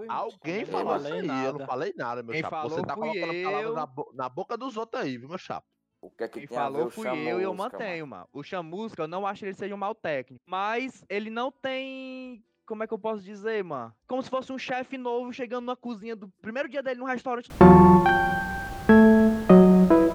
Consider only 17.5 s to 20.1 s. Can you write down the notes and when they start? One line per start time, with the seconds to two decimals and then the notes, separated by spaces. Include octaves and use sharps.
17.61 E2 F#3 F4 A5 C#6
18.06 G5 G6
18.89 A3 E5 G#6
19.50 F#3 D#5
19.90 E4 B4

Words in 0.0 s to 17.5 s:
Alguém Eu falou isso aí. Eu não falei nada, meu Quem chapa. Você falou tá fui colocando palavras eu. na, bo- na boca dos outros aí, viu, meu chapa? O que é que Quem tem a ver falou o fui eu e eu mantenho, mano. O Chamusca, eu não acho que ele seja um mau técnico. Mas ele não tem. Como é que eu posso dizer, mano? Como se fosse um chefe novo chegando na cozinha do primeiro dia dele no restaurante